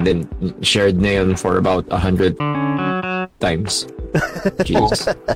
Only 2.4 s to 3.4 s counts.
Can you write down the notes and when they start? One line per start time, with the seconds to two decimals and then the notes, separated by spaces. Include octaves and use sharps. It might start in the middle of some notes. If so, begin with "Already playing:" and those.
Already playing: D3
2.55 C#4
2.79 F#3
3.03 F#3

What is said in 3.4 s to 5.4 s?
times. Jeez.